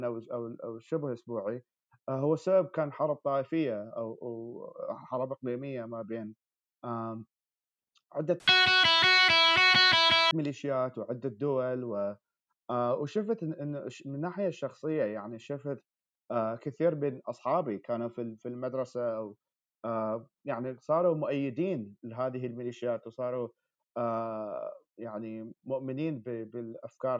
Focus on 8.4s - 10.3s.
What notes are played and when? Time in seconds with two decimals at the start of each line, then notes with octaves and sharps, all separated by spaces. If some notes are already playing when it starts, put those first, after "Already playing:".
8.49 F#4
8.67 F#4
8.85 E4
9.04 F#4
9.30 E4
9.57 F#4
9.75 F#4
9.93 E4
10.11 E4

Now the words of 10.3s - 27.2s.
ميليشيات وعدة دول و آه، وشفت انه من الناحيه الشخصية يعني شفت آه، كثير من أصحابي كانوا في المدرسة أو آه، يعني صاروا مؤيدين لهذه الميليشيات وصاروا يعني مؤمنين بالأفكار